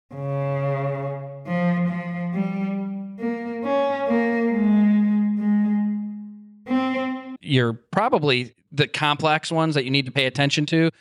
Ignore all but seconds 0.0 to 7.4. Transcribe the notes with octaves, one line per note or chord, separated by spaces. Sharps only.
C#3
F3
F3
G3
A#3
C#4
A#3
G#3
G#3
C4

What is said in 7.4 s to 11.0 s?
you're probably the complex ones that you need to pay attention to.